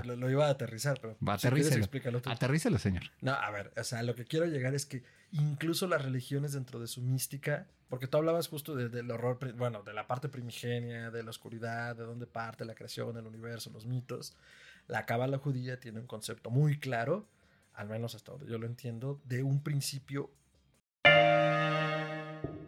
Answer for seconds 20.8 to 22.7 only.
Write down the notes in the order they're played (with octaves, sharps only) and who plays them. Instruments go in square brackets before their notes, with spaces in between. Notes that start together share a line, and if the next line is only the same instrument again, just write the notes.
[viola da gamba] D#3 [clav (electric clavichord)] D5 F5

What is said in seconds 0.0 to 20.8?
lo, iba a aterrizar, pero. Va, aterrícelo, señor. No, a ver, o sea, lo que quiero llegar es que incluso las religiones dentro de su mística, porque tú hablabas justo del horror, bueno, de la parte primigenia, de la oscuridad, de dónde parte la creación, el universo, los mitos. La cábala judía tiene un concepto muy claro al menos hasta donde yo lo entiendo, de un principio